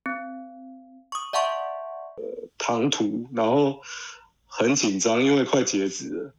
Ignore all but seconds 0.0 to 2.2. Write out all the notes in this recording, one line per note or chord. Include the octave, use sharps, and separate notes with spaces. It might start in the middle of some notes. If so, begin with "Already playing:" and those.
C4
C#6 D#6
D5 E5 F#5 A5 C6 C#6